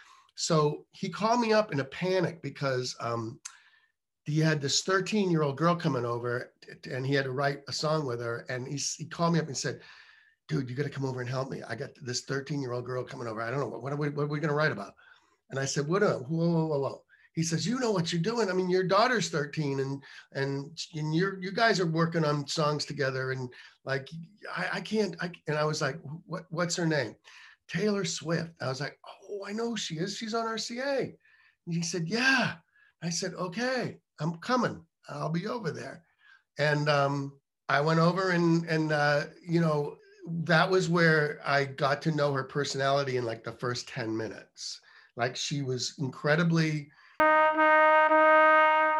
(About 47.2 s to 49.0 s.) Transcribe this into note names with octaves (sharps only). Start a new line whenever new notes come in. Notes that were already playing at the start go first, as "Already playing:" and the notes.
Already playing: D#4
D#4
D#4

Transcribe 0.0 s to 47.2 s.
So he called me up in a panic because um, he had this 13 year old girl coming over and he had to write a song with her. And he, he called me up and said, dude, you got to come over and help me. I got this 13 year old girl coming over. I don't know. What what, are we, what are we going to write about? And I said, what? Whoa, whoa, whoa, whoa. He says, you know what you're doing. I mean, your daughter's 13 and, and, and you're, you guys are working on songs together. And like, I, I can't, I, and I was like, what, what's her name? Taylor Swift. I was like, oh, I know she is. She's on RCA. And he said, yeah. I said, okay, I'm coming. I'll be over there. And um, I went over and, and uh, you know, that was where I got to know her personality in like the first 10 minutes. Like she was incredibly